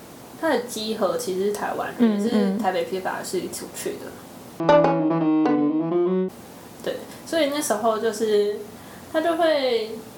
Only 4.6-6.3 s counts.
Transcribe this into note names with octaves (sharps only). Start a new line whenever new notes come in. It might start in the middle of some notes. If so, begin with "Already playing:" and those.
Already playing: E3
D4
C#4
D#3
E3
D#3
D3 B3
D3
D#3
E3
F3
F#3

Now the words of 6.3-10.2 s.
对，所以那时候就是他就会